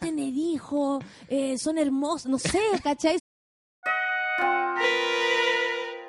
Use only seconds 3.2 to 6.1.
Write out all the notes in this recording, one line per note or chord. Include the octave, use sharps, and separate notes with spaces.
D#5 F#5
C4 F4
A#4 B4 B5